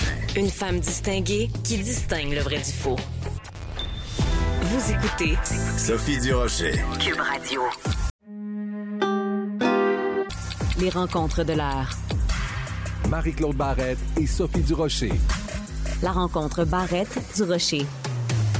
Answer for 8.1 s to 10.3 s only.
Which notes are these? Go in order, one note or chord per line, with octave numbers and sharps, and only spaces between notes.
G#3
G4
G#3 B3 D#4 F4 G4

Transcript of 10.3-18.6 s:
Les rencontres de l'heure. Marie-Claude Barrette et Sophie Durocher. La rencontre Barrette du Rocher.